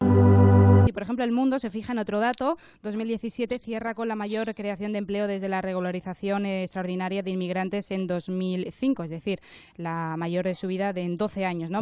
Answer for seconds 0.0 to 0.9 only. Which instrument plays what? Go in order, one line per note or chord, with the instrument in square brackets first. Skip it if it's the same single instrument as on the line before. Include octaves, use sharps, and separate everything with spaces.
[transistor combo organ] G2 B3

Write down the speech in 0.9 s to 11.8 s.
Y, por ejemplo, el mundo se fija en otro dato. 2017 cierra con la mayor creación de empleo desde la regularización eh, extraordinaria de inmigrantes en 2005, es decir, la mayor eh, subida de en 12 años, ¿no?